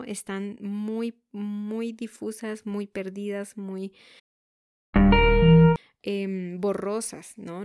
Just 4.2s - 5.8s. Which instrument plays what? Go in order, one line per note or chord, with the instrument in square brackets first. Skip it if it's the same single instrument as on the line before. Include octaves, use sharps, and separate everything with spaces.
[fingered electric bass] D#1 [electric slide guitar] G2
[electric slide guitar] A#4
[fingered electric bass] E3